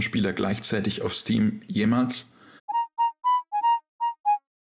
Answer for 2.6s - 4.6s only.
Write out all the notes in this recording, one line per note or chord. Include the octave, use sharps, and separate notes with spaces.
G#5
A#5
A#5
B5
G#5
A#5
A#5
G#5